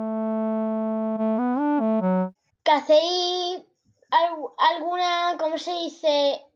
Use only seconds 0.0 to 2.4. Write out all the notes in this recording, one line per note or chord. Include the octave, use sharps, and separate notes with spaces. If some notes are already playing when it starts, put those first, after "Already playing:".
Already playing: A3
A3
B3
D4
A3
F#3